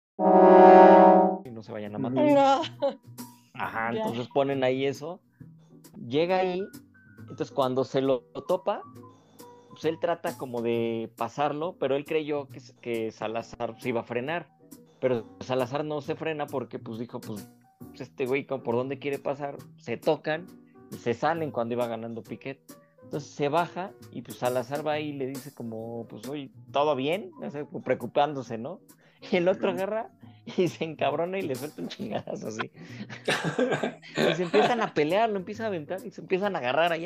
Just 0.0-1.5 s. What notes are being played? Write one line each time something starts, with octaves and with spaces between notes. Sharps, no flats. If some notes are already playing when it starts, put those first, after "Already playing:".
F#3 G3 D#4 E4 F#4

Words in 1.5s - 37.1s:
Y no se vayan a matar. No. Ajá, entonces ponen ahí eso, llega ahí, entonces cuando se lo topa, pues él trata como de pasarlo, pero él creyó que, que Salazar se iba a frenar, pero Salazar no se frena porque pues dijo, pues pues, este güey por dónde quiere pasar, se tocan y se salen cuando iba ganando Piquet. Entonces se baja y pues Salazar va ahí y le dice como, pues oye, ¿todo bien? O sea, preocupándose, ¿no? Y el otro agarra y se encabrona y le suelta un chingadazo así. Y se empiezan a pelear, lo empieza a aventar y se empiezan a agarrar ahí